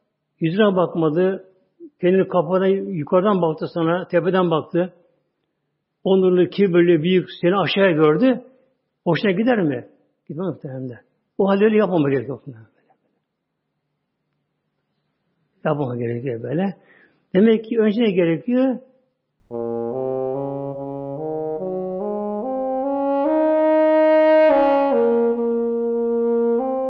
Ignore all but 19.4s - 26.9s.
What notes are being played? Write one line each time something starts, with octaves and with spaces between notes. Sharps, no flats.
A#2
C3
C#3
C#3
D#3
F#3
G#3
C4
C#4
D#4
C#4
A#3
A#3
C4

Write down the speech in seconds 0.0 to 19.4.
yüzüne bakmadı, kendini kafana yukarıdan baktı sana, tepeden baktı. Onurlu, kibirli, büyük seni aşağıya gördü. Hoşuna gider mi? Gitme muhtemelen. O halde öyle yapmama gerekiyor. Böyle. Yapmama gerekiyor böyle. Demek ki önce ne gerekiyor?